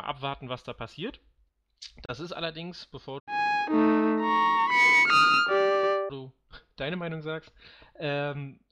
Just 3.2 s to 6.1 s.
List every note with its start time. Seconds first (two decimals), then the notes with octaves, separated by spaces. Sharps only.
3.31 G#5
3.70 A3 D#4
4.20 A#5 C#6
4.70 B5 C#7
5.08 D#6 F6
5.49 G4 D5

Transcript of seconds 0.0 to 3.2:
abwarten, was da passiert. Das ist allerdings, bevor